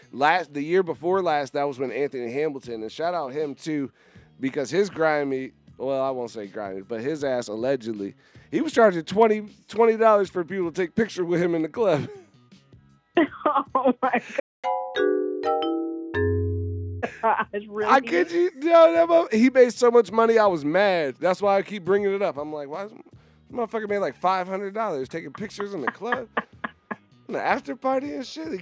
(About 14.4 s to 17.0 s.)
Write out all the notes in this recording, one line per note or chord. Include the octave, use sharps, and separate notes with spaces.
C5 F#5 G#5 B5
D4 F#4 G#4 B4
A#4 D#5 G5 E6
E4
F#2 C4 G#4 A6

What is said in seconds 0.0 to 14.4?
last the year before last, that was when Anthony Hamilton and shout out him too, because his grimy, well, I won't say grimy, but his ass allegedly, he was charging 20 dollars for people to take pictures with him in the club. oh my